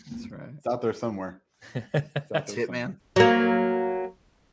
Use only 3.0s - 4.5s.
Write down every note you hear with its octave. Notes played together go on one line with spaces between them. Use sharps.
F#3 A#3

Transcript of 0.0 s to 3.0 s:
That's right. It's out there somewhere. It's, it's Hitman.